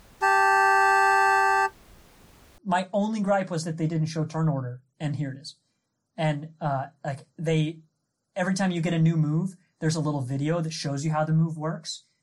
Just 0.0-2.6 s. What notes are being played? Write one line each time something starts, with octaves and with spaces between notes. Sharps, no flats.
G4 A5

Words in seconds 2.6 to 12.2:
My only gripe was that they didn't show turn order, and here it is. And uh, like they, every time you get a new move, there's a little video that shows you how the move works.